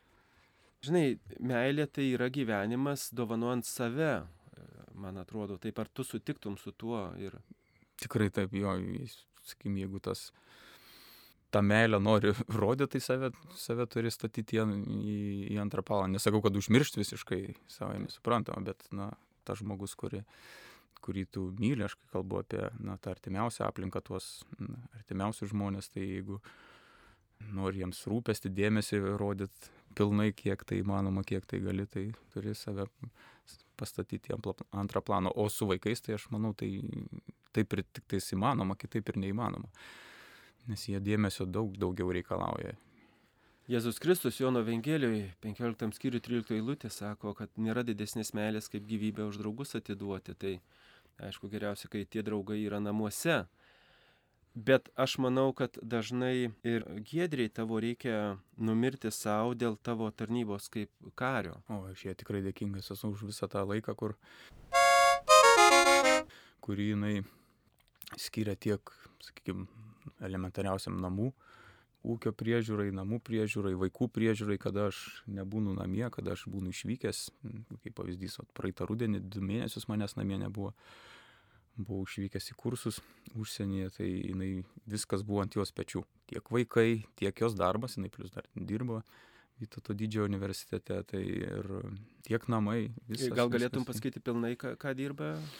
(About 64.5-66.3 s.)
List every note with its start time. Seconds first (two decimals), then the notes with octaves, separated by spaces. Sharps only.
64.74 C#5 F5
65.29 C5 D#5
65.43 A#4 C#5
65.57 F4 G#4
65.70 C#4 F4
65.85 C#4 F4
66.03 C4 D#4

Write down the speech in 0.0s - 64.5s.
Žinai, meilė tai yra gyvenimas dovanojant save, man atrodo, taip ar tu sutiktum su tuo ir... Tikrai taip, jo, sakykim, jeigu tas tą meilę nori rodyti, tai save, save turi statyti į, į, į antrą palą. Nesakau, kad užmiršti visiškai savo nesuprantama, bet, na, tas žmogus, kuri, kurį tu myli, aš kalbu apie, na, tą artimiausią aplinką, tuos na, artimiausius žmonės, tai jeigu nori jiems rūpesti, dėmesį rodyti pilnai, kiek tai įmanoma, kiek tai gali, tai turi save pastatyti ant antrą planą. O su vaikais, tai aš manau, tai taip ir tik tais įmanoma, kitaip ir neįmanoma nes jie dėmesio daug daugiau reikalauja. Jėzus Kristus Jono Evangelijoje 15 skyriui 13 eilutė sako, kad nėra didesnės meilės kaip gyvybę už draugus atiduoti. Tai aišku geriausia, kai tie draugai yra namuose. Bet aš manau, kad dažnai ir gėdriai tavo reikia numirti savo dėl tavo tarnybos kaip kario. O aš jie tikrai dėkingas esu už visą tą laiką, kur,